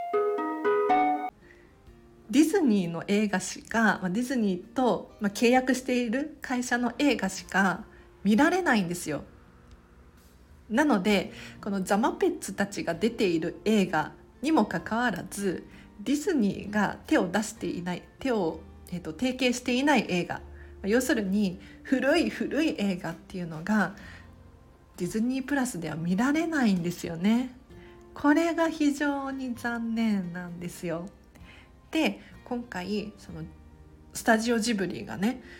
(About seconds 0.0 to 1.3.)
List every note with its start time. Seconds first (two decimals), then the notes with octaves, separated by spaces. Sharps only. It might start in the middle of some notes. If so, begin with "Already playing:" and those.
Already playing: F5
0.13 G#4 B4
0.38 D#4
0.65 G#4 B4
0.89 D4 F#5